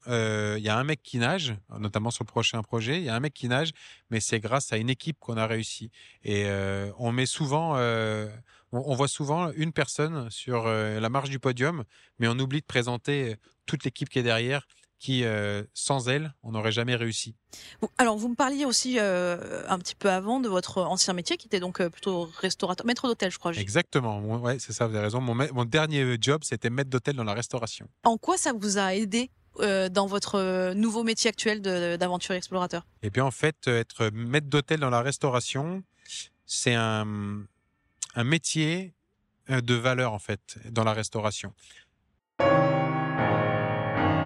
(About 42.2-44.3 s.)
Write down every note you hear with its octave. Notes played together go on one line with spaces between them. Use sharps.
C2 C3 D#3 C#5
A#1 G#2 D#3
G#1 F#2 D#3